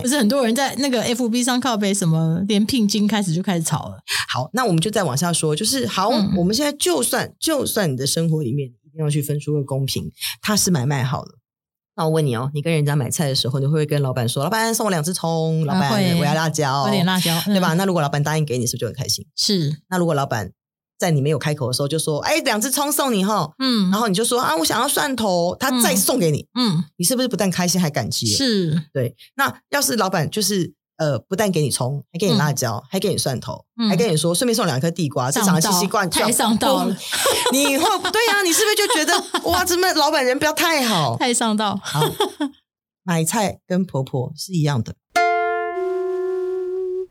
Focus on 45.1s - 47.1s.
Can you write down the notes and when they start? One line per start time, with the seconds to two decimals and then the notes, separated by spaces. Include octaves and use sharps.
45.16 F4 A4
45.74 F#4